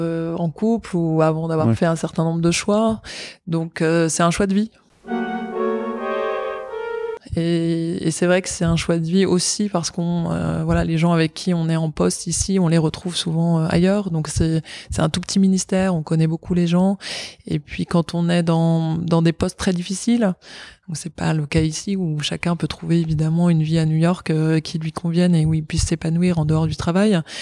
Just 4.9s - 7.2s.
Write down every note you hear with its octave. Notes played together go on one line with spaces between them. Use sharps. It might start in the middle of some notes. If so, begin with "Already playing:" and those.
F#3 A3 A#3 G4 F#5
A3 A#3 F#4 A4 A#4 C#5
G4 A4 C5 C#5 D#5 G5
A4 A#4